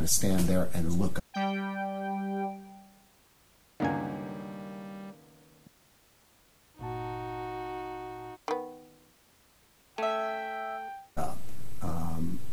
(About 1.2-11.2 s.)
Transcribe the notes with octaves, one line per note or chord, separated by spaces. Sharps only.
G3 G5
C#2 F#2 D3 D#3 G3 A#3 G#5
G1 A#2 D#4 F#4 A5
D#3 B3
A3 C#4 E5 G5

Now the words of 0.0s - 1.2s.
of stand there and look